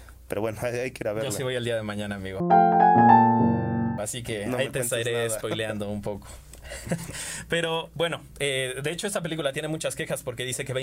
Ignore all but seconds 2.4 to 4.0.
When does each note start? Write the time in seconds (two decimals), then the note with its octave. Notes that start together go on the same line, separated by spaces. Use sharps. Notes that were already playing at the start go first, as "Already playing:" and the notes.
Already playing: F3
2.50 A3 F5 G5
2.72 G5
2.80 F#5 G#5
2.95 A#2 G#5
3.09 G5 A5
3.39 F#1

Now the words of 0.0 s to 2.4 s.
pero bueno, hay, que ir a verlo. Yo sí voy el día de mañana, amigo.